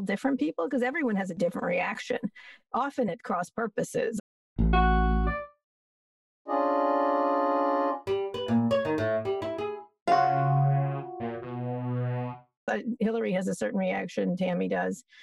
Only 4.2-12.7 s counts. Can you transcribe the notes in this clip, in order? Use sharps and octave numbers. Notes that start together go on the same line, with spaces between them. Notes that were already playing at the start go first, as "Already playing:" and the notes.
A1
F#4
D5
C#4 D4 F4 G#4 D5 D#5
G3
B4
A#2
C#5
D#3
A2
G3
E4
G#4
C#3 F4 F#4 F5
A#2
B2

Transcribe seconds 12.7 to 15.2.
I, Hillary has a certain reaction, Tammy does,